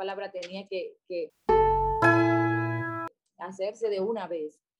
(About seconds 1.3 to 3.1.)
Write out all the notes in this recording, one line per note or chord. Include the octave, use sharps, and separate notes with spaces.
F#1 A4
A#2 E4 G#5